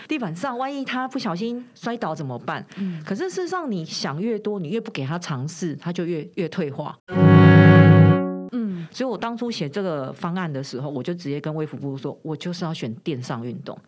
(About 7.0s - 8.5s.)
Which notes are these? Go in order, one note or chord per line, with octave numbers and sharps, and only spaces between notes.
G#2 D#3 E3 F#3 C#4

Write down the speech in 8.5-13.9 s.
嗯。所以我当初写这个方案的时候，我就直接跟卫福部说，我就是要选电商运动。